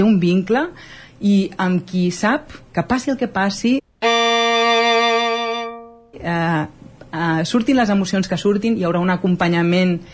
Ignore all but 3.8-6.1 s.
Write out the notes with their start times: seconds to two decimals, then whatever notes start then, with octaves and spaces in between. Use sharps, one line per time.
4.02 A#3 D6